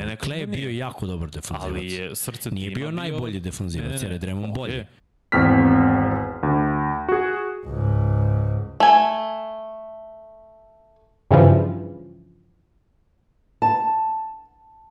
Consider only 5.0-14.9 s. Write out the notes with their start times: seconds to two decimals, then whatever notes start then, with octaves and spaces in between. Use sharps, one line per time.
5.32 G#1 E2 C4 F6 B6
6.43 D2
7.09 F#4 G#4
7.65 C#2 G#2
8.80 A3 G#5
11.31 G2 C#3 E3 F3
13.62 A5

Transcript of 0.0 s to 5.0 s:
Ne, ne, Clay je bio jako dobar defanzivac. Ali je srce Nije tima bio najbolji defanzivac, jer je Draymond bolji.